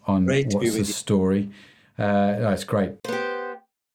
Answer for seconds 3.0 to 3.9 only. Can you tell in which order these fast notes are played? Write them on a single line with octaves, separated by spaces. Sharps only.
C5 B3 G4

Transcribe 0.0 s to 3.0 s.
on great What's the Story. Uh, that's great.